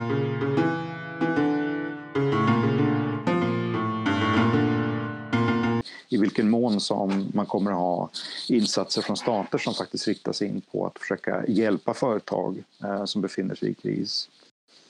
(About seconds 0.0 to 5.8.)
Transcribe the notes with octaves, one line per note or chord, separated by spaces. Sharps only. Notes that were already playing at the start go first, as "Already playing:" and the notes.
Already playing: A#2
C#3
C#3
E3
E3
D3
C#3
A2
A#2
C#3
D3
F3
A#2
A2
G2
A2
A2
A#2
D3
A#2
A#2
A#2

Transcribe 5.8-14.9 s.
i vilken mån som man kommer att ha insatser från stater som faktiskt riktas in på att försöka hjälpa företag eh, som befinner sig i kris.